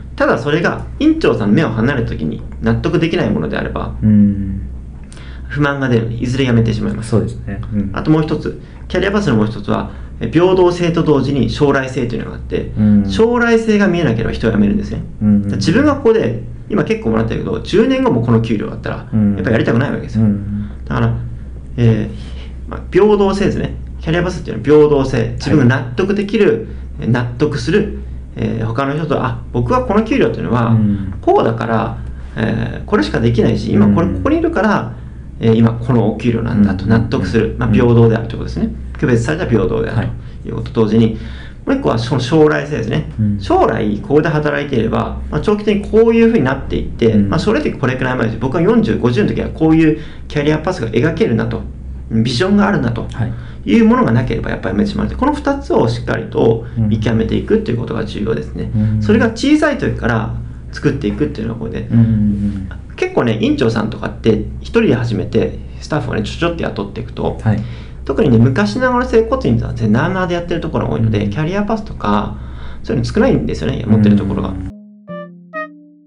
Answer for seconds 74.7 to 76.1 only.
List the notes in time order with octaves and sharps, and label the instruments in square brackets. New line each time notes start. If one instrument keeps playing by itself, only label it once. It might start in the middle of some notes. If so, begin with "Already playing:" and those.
Already playing: [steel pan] G#3
[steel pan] F3 [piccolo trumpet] D5
[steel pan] D4 [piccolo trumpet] D#5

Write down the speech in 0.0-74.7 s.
ただそれが院長さんの目を離れた時に納得できないものであればうん。不満が出る。いずれやめてしまいます。そうですね、うん、あともう一つ。キャリアパスのもう一つはえ平等性と同時に将来性というのがあって、うん。将来性が見えなければ人を辞めるんですね、うん。自分がここで今結構もらってるけど10年後もこの給料だったらうん。やっぱりやりたくないわけですよ、うん。だから、えーまあ、平等性ですね。キャリアパスっていうのは平等性。自分が納得できる、え納得する、えー他の人とあ僕はこの給料っていうのは、うん。こうだから、えーこれしかできないし今これうん。ここにいるから、えー今このお給料なんだとうん。納得する、まあ、うん平等であるということですね。区別された平等であるとい。うことと同時に、もう一個はその将来性ですね、うん。将来ここで働いていれば、まあ、長期的にこういうふうになっていって、うん。まあ、将来的にこれくらい前です。僕は4050の時はこういうキャリアパスが描けるなと ビジョンがあるなとはい。いうものがなければやっぱりやめてしまうこの2つをしっかりと見極めていくっていうことが重要ですね、うん。それが小さい時から作っていくっていうのがこれで、うん結構ね院長さんとかって一人で始めてスタッフをねちょちょって雇っていくと、はい。特にね昔ながら整骨院ってのは全然なあなあでやってるところが多いので、うんキャリアパスとかそういうの少ないんですよね持ってるところが、うん。